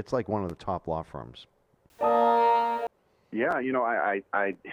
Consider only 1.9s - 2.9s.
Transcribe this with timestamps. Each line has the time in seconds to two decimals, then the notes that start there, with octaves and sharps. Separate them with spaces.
2.01 A#3 D5 A5 D#6